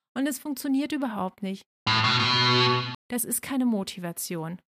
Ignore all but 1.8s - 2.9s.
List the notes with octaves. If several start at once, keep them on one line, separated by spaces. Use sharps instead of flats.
A2
B2
B2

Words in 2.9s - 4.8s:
Das ist keine Motivation.